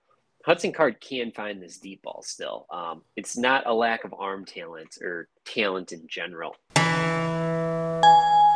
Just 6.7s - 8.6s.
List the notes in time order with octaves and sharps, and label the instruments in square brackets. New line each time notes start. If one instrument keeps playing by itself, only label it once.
[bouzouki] E3
[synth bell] G#5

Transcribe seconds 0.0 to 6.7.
Hudson Card can find this deep ball still. Um, it's not a lack of arm talent or talent in general.